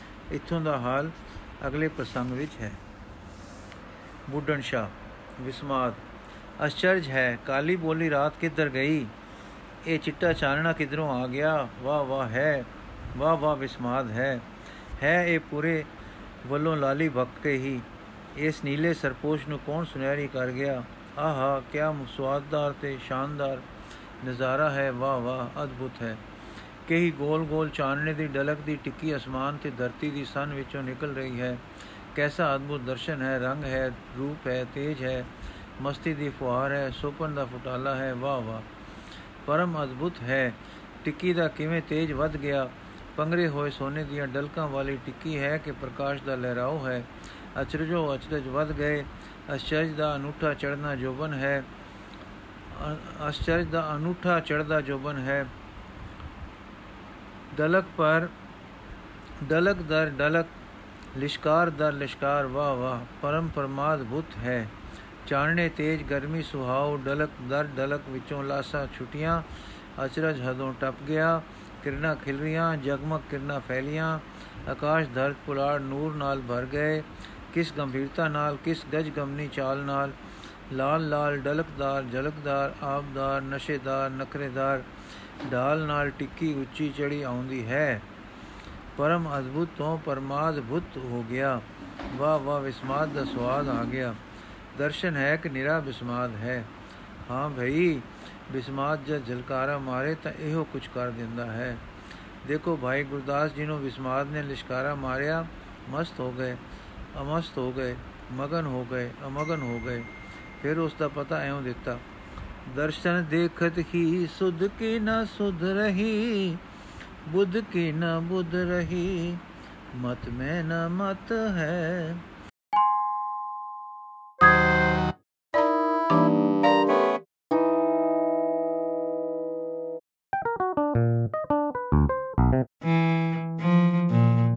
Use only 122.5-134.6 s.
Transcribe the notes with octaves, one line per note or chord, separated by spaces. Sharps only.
G#5 C6
D#2 F#3 C5 D#6 G#6
D#4 E4 A#4 D5 A#5 D#6
G2 E3 A#3 D#4 D5 D6
G4 A#4 D5 F5 A#5 C6
A3 B3 C#4
E3 D#4
G5
A#4
F#4
D4
A#2
D#5
D4
B4
D2
C5
B1
C3
E3
F3
A#2